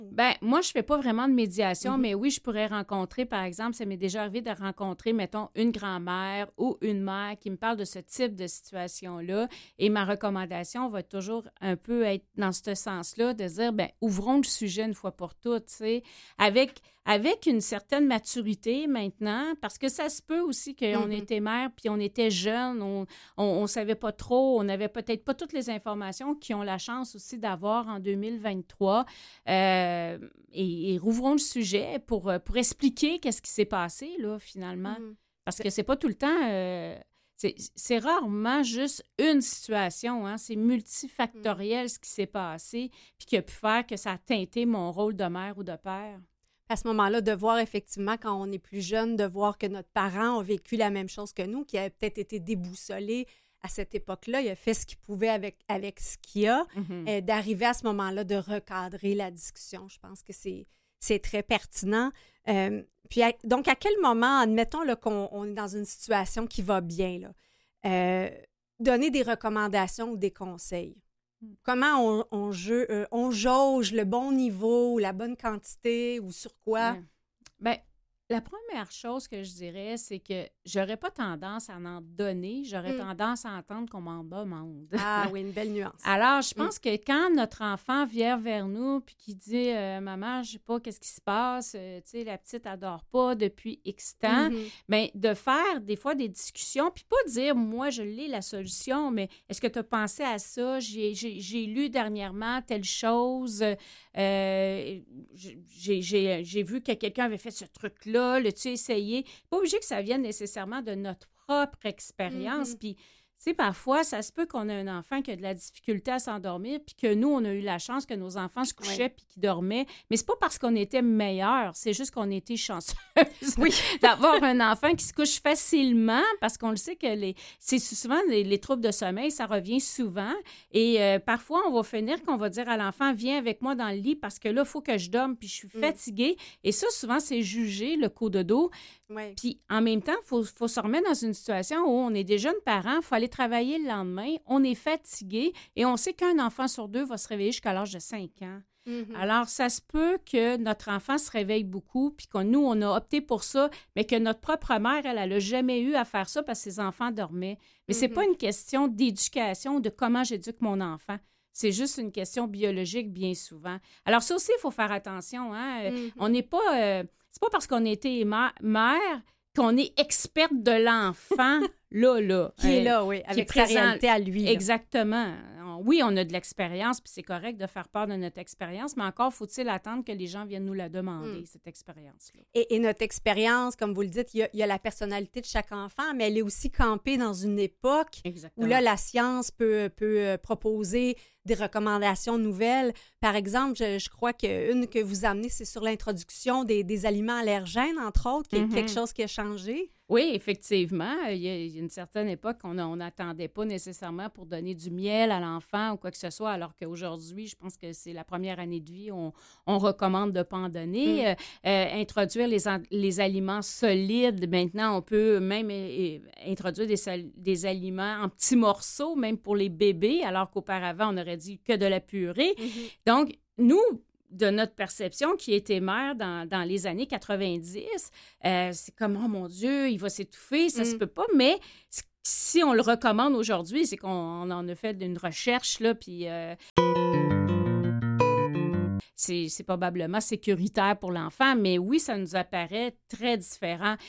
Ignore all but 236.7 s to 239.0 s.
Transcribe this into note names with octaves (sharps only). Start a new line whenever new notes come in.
F3 B4
F3
D3
G2
F3
A#2
A#2
A#2
D3 B4
D3
F3
G2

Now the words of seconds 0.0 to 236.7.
Ben moi, je fais pas vraiment de médiation, mhm. mais oui, je pourrais rencontrer, par exemple, ça m'est déjà arrivé de rencontrer, mettons, une grand-mère ou une mère qui me parle de ce type de situation-là. Et ma recommandation va toujours un peu être dans ce sens-là, de dire, ben ouvrons le sujet une fois pour toutes, tu sais, avec avec une certaine maturité maintenant, parce que ça se peut aussi qu'on mm-hmm. était mère, puis on était jeune, on ne savait pas trop, on n'avait peut-être pas toutes les informations qui ont la chance aussi d'avoir en 2023. Euh, et, rouvrons le sujet pour, pour expliquer qu'est-ce qui s'est passé, là, finalement. Mm-hmm. Parce que c'est pas tout le temps... Euh, c'est rarement juste une situation, hein? c'est multifactoriel ce qui s'est passé, puis qui a pu faire que ça a teinté mon rôle de mère ou de père à ce moment-là, de voir effectivement, quand on est plus jeune, de voir que notre parent a vécu la même chose que nous, qui a peut-être été déboussolé à cette époque-là, il a fait ce qu'il pouvait avec, avec ce qu'il a, mm-hmm. euh, d'arriver à ce moment-là, de recadrer la discussion. Je pense que c'est, c'est très pertinent. Euh, puis, donc, à quel moment, admettons qu'on est dans une situation qui va bien, là, euh, donner des recommandations ou des conseils? Comment on, on, euh, on, jauge le bon niveau, la bonne quantité ou sur quoi? Bien, la première chose que je dirais, c'est que j'aurais pas tendance à en donner, j'aurais mm. tendance à entendre qu'on m'en demande. Ah oui, une belle nuance. Alors, je mm. pense que quand notre enfant vient vers nous puis qui dit euh, Maman, je sais pas qu'est-ce qui se passe, euh, tu sais, la petite adore pas depuis X temps, mm-hmm. ben, de faire des fois des discussions, puis pas dire Moi, je l'ai la solution, mais est-ce que tu as pensé à ça? J'ai lu dernièrement telle chose, euh, j'ai vu que quelqu'un avait fait ce truc-là le tu essayé? Pas obligé que ça vienne nécessairement de notre propre expérience. Mm-hmm. Puis sais, parfois, ça se peut qu'on ait un enfant qui a de la difficulté à s'endormir, puis que nous, on a eu la chance que nos enfants se couchaient puis qu'ils dormaient. Mais c'est pas parce qu'on était meilleurs, c'est juste qu'on était chanceux oui. d'avoir un enfant qui se couche facilement, parce qu'on le sait que les, c'est souvent les, troubles de sommeil, ça revient souvent. Et euh, parfois, on va finir qu'on va dire à l'enfant, viens avec moi dans le lit parce que là, il faut que je dorme, puis je suis mm. fatiguée. Et ça, souvent, c'est jugé, le coup de dos. Puis en même temps, il faut, faut, se remettre dans une situation où on est des jeunes parents, il faut aller travailler le lendemain, on est fatigué et on sait qu'un enfant sur deux va se réveiller jusqu'à l'âge de 5 ans. Mm-hmm. Alors, ça se peut que notre enfant se réveille beaucoup, puis que nous, on a opté pour ça, mais que notre propre mère, elle, elle n'a jamais eu à faire ça parce que ses enfants dormaient. Mais c'est pas mm-hmm. une question d'éducation, de comment j'éduque mon enfant. C'est juste une question biologique bien souvent. Alors ça aussi, il faut faire attention. Hein? Mm-hmm. On n'est pas... Euh, c'est pas parce qu'on était mère qu'on est experte de l'enfant là, là. Qui est là, oui, avec sa réalité à lui. Exactement. Oui, on a de l'expérience, puis c'est correct de faire part de notre expérience, mais encore faut-il attendre que les gens viennent nous la demander, hmm. cette expérience-là. Et, notre expérience, comme vous le dites, il y, a, la personnalité de chaque enfant, mais elle est aussi campée dans une époque où là, la science peut, peut euh, proposer des recommandations nouvelles. Par exemple, je, crois qu'une que vous amenez, c'est sur l'introduction des, aliments allergènes, entre autres, qui est mm-hmm. quelque chose qui a changé. Oui, effectivement. Il y a une certaine époque, on n'attendait pas nécessairement pour donner du miel à l'enfant ou quoi que ce soit, alors qu'aujourd'hui, je pense que c'est la première année de vie, on, on recommande de ne pas en donner. Mm. Euh, euh, introduire les, les aliments solides, maintenant, on peut même introduire des, des aliments en petits morceaux, même pour les bébés, alors qu'auparavant, on aurait dit que de la purée. Mm-hmm. Donc, nous, de notre perception qui était mère dans, dans les années 90. Euh, c'est comme, oh mon Dieu, il va s'étouffer, ça se mm. peut pas. Mais si on le recommande aujourd'hui, c'est qu'on en a fait une recherche, là, puis euh,